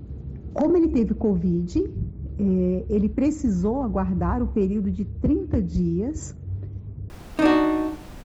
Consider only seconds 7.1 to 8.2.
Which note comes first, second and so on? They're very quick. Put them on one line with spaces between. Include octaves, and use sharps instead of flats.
D#4 D4 F#4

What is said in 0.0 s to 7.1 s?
como ele teve Covid, é, ele precisou aguardar o período de 30 dias.